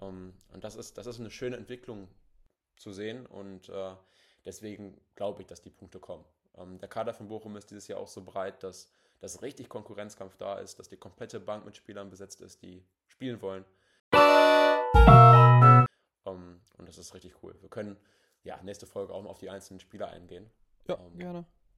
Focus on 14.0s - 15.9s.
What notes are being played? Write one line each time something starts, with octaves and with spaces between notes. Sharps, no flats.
D4 F#4 B4 D5 A5 E6
D#5
G#1 A#4 G#5
B2 E5 F5 C#6 E6
D#5 G#5 B5
C#3 B3 E6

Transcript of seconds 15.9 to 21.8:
Um, ähm, und das ist richtig cool. Wir können ja nächste Folge auch noch auf die einzelnen Spieler eingehen. Ja, um, gerne.